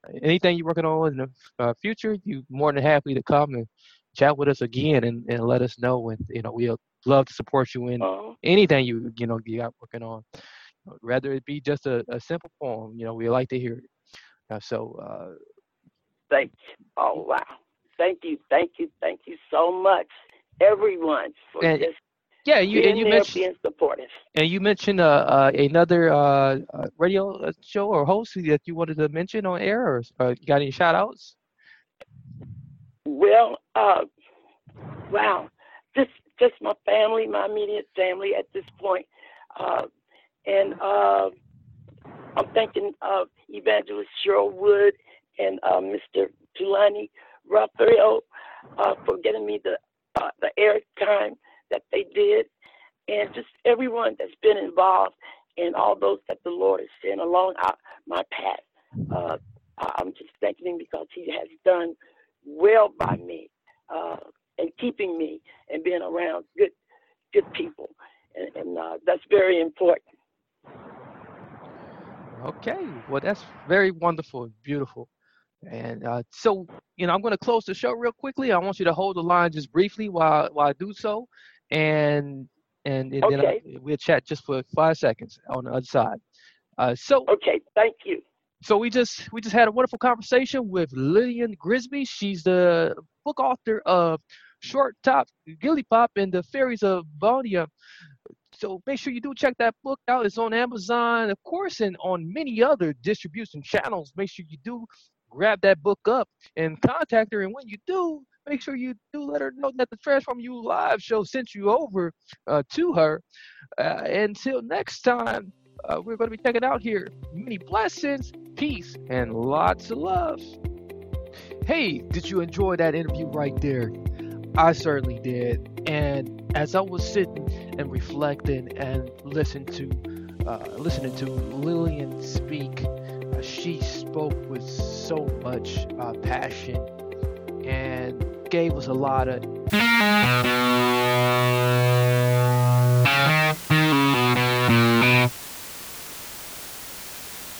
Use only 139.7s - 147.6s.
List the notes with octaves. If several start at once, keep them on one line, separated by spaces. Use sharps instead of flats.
G#3
A#3
G#3
B2
B2
C#3
D#3
D#3
C#3
B2
B2
A#2
B2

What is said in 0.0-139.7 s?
anything you're working on in the uh, future, you more than happy to come and chat with us again and, and let us know. And you know we'll love to support you in Uh, anything you you know you got working on, whether it be just a, a simple poem. You know we like to hear it. Uh, so uh, thank you. Oh, wow. Thank you, thank you, thank you so much, everyone, for And just yeah, you being and you there, mentioned being supportive. And you mentioned uh, uh, another uh, uh, radio uh, show or host that you wanted to mention on air, or uh, got any shout outs? Well, uh, wow. Just just my family, my immediate family at this point. Uh, and uh, I'm thinking of Evangelist Cheryl Wood and uh, Mr. Tulani Raphael uh, for getting me the uh, the air time that they did, and just everyone that's been involved and all those that the Lord has sent along our, my path. Uh, I'm just thanking Him because He has done well by me uh, and keeping me and being around good good people, and, and uh, that's very important. Okay, well, that's very wonderful beautiful. And uh, so, you know, I'm going to close the show real quickly. I want you to hold the line just briefly while while I do so, and and, and okay. then I, we'll chat just for five seconds on the other side. Uh, so okay, thank you. So we just we just had a wonderful conversation with Lillian Grisby. She's the book author of Short Top Gilly Pop and the Fairies of Bonia. So make sure you do check that book out. It's on Amazon, of course, and on many other distribution channels. Make sure you do grab that book up and contact her. And when you do, make sure you do let her know that the Transform You Live show sent you over uh, to her. Uh, until next time, uh, we're going to be checking out here. Many blessings, peace, and lots of love. Hey, did you enjoy that interview right there? I certainly did. And as I was sitting and reflecting and listening to uh, listening to Lillian speak, she spoke with so much uh, passion and gave us a lot of